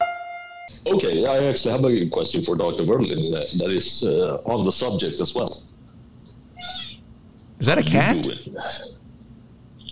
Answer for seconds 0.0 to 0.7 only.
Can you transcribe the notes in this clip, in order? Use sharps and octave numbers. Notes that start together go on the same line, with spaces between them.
F5